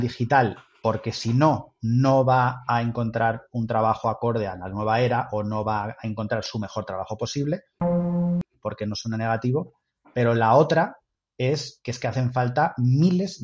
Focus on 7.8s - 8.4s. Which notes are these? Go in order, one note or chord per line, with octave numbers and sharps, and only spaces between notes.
F3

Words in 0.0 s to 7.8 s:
digital porque si no, no va a encontrar un trabajo acorde a la nueva era o no va a encontrar su mejor trabajo posible,